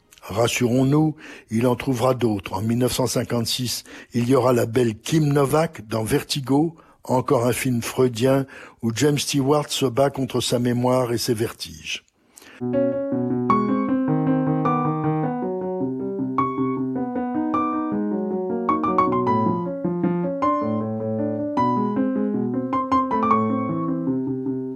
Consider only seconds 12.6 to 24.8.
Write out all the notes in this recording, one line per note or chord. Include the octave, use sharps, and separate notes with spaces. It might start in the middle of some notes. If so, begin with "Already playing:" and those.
Already playing: B2
C#4
C#4
B2
B2
G#3 C#6
C4
C4
D#3
C4
D#3
B3 D6
D#3
D#3
B3
F#3
F#3
C3
G3
C3
C3 C#6
C3
C3
B3
B3
D#4
B3 D6
D#4
G#3
F#3
F#3
A#3
D#4 C#6
D6
F#3
C#6
B2
C6
A2 B5
F3
C#4
F3
F3
C#4
D4 C6
A2
A2
A2
D4
D4
B2 B5
G#3
C4
G#3
B2
C4
C4 C6
C4 C6
A3 B5
D6
A2 C#6
C4
E3
C4
C3
C3
C3